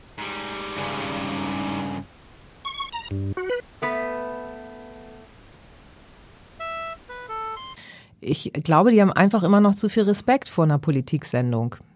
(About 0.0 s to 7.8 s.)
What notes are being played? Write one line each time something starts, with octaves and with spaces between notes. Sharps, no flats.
G#2 G3
G2 C#3
C#6
A#5
G2
F#4
B4
A3 B3 B4
E5
B4
A4
C6